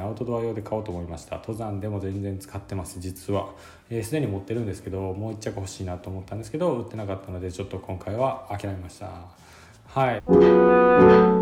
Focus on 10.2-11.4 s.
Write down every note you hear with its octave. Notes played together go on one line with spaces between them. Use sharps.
F#3 B3 C#4 F4 G#4
F#3 A3 C#4 F#4 A4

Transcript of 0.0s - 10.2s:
アウトドア用で買おうと思いました。登山でも全然使ってます実は。すで、えー、に持ってるんですけどもう1着欲しいなと思ったんですけど売ってなかったのでちょっと今回は諦めました。はい。